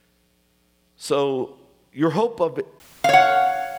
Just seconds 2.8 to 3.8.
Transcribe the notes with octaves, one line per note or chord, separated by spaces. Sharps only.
C#5 F5 F#5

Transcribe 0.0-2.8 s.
So, your hope of